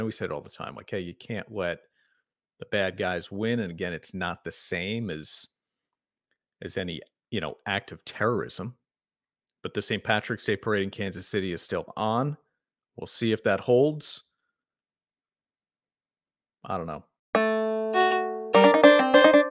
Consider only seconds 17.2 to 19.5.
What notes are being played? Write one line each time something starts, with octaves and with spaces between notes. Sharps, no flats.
A3
F#4
G3 A#4
D4
D#4
D4 C5
C4
D4 C5
D#4
D4